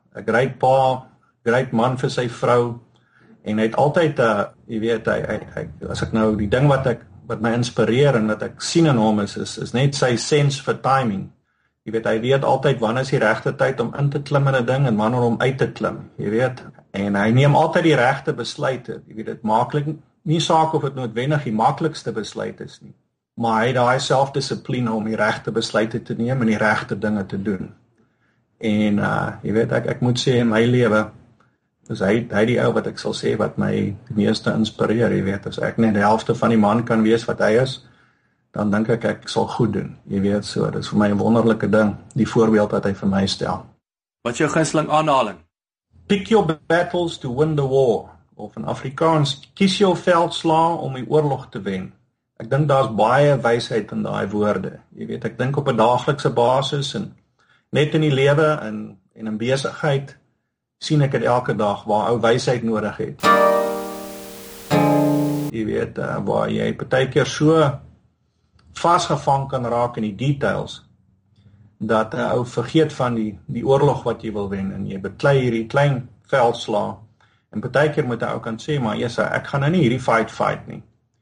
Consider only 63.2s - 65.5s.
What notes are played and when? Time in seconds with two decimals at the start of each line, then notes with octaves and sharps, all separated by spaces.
63.23 G3 A#3 D#4 A#4 D5
64.71 D3 F3 G#3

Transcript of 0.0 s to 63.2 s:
'n great pa, great man vir sy vrou en hy het altyd 'n jy weet hy, hy hy as ek nou die ding wat ek wat my inspireer en wat ek sien in hom is is, is net sy sense vir timing. Jy weet hy weet altyd wanneer is die regte tyd om in te klim in 'n ding en wanneer om uit te klim. Jy weet en hy neem altyd die regte besluite. Jy weet dit maaklik nie saak of dit noodwendig die maklikste besluit is nie, maar hy het daai selfdissipline om die regte besluite te neem en die regte dinge te doen. En uh jy weet ek ek moet sê in my lewe is hy hy die ou wat ek sal sê wat my die meeste inspireer, jy weet, as ek net die helfte van die man kan wees wat hy is, dan dink ek ek sal goed doen. Jy weet so, dit is vir my 'n wonderlike ding, die voorbeeld wat hy vir my stel. Wat jou gunsteling aanhaling? Pick your battles to win the war of in Afrikaans kies jou veldslae om die oorlog te wen. Ek dink daar's baie wysheid in daai woorde. Jy weet, ek dink op 'n daaglikse basis en net in die lewe en en in besigheid sien ek dit elke dag waar ou wysheid nodig het.